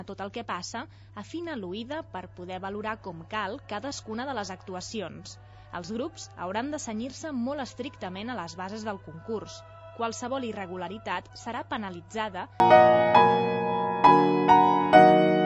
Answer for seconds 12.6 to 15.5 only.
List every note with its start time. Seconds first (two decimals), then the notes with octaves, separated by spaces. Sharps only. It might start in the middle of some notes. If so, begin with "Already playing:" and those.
Already playing: A#2 F3 A#3 F#5 G#5 A#5
12.70 D#5 F#5
13.15 B2 F#3 A#3 G#5 B5
14.04 D3 F#3 A#3 G#5 B5
14.48 F#5 A#5
14.93 D#3 F#3 A#3 D#5 F#5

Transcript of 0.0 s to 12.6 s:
tot el que passa, afina l'oïda per poder valorar com cal cadascuna de les actuacions. Els grups hauran de senyir-se molt estrictament a les bases del concurs. Qualsevol irregularitat serà penalitzada